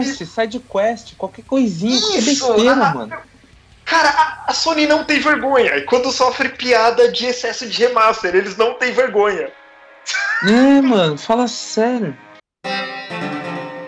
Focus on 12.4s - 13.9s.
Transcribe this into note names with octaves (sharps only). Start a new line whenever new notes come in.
G3 C4
F3 A3
D3 G3
D3
C3 F3
C3